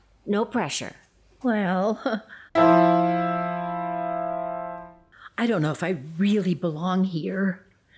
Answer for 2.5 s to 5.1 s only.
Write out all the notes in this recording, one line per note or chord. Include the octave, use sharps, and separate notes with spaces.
F3 E4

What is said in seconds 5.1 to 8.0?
I don't know if I really belong here.